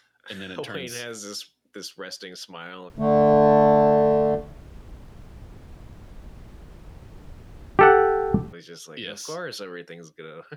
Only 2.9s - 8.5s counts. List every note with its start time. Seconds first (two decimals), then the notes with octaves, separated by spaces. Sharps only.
2.99 D3 A3
7.79 G4 A4 F#5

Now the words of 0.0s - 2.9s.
and then it Wayne turns has this this resting smile.